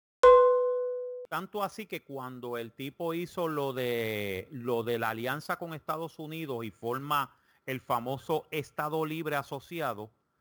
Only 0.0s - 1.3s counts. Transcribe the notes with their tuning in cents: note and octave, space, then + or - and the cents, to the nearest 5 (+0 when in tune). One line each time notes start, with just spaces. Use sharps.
B4 +10 C6 +0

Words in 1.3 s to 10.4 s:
tanto así que cuando el tipo hizo lo de lo de la alianza con Estados Unidos y forma el famoso Estado Libre Asociado,